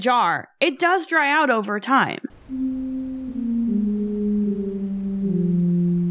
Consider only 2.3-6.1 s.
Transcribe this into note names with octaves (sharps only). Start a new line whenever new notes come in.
C4
A#3
G#3
G3
F3